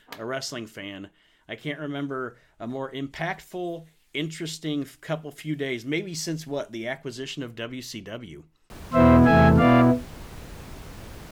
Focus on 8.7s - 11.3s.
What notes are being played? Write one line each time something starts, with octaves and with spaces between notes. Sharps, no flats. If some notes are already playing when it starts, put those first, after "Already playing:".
E2 B2 B3 E4 C5 E5
E2 C3 E3 A3 E5 G#5
B2 B3 E4 D5 F5